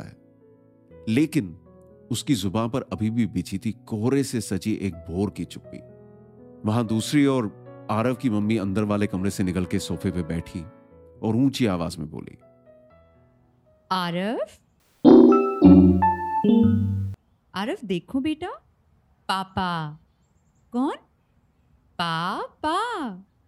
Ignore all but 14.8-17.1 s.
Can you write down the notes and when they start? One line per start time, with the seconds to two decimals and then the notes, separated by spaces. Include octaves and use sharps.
15.05 B3 C#4 D#4 E4 F#4 G4
15.29 G4 E6
15.62 F2 F#3 C#4 D4 F4
16.02 A5
16.44 G#3 A#3
16.63 G2